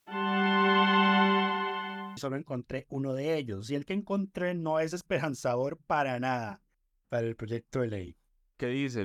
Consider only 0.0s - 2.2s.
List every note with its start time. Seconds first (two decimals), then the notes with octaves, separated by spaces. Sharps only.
0.10 G3 F#5 A5 C6